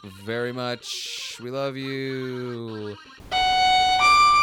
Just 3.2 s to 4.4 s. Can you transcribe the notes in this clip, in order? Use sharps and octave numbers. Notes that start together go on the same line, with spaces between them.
F#5
D6